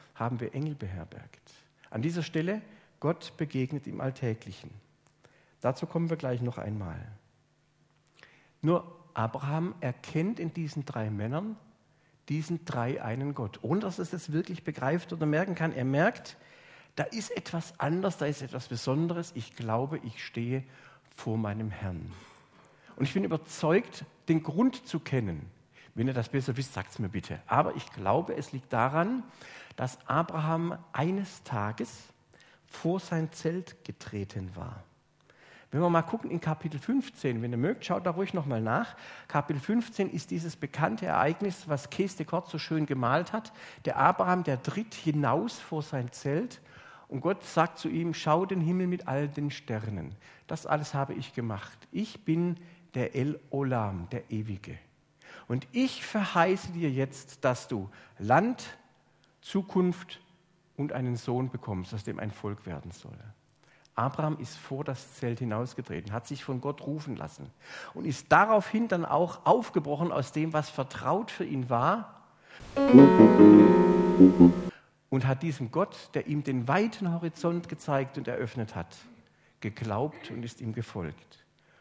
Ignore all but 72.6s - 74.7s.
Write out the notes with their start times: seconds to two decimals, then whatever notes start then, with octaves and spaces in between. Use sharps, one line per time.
72.77 C#4
72.88 B3
72.94 B2
72.98 C#3 F#3 A3
73.18 A2 G#3 B3
73.38 G#2 F3 G#3
73.53 F3
73.59 F#3
74.20 F#2
74.40 F2